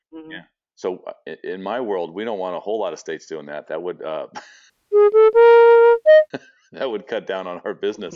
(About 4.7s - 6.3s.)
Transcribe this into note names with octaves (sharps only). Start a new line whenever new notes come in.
G#4
A4
A#4
D#5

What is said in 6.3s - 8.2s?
that would cut down on our business.